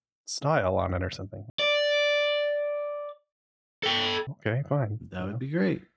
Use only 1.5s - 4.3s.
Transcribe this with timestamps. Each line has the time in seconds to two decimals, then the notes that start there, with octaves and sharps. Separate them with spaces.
1.59 D5
3.83 A4 G5